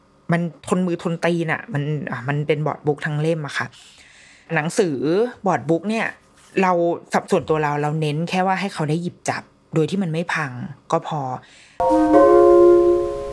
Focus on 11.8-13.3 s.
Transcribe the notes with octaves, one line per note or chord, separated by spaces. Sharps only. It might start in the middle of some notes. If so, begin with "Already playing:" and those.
Already playing: C5 F5 A#5 C#6
D#4
F4 G#4 C#5 F5 C6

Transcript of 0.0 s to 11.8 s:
มันทนมือทนตีนอะมันมันเป็นบอร์ดบุ๊กทั้งเล่มอะค่ะหนังสือบอร์ดบุ๊กเนี่ยเราสับส่วนตัวเราเราเน้นแค่ว่าให้เขาได้หยิบจับโดยที่มันไม่พังก็พอ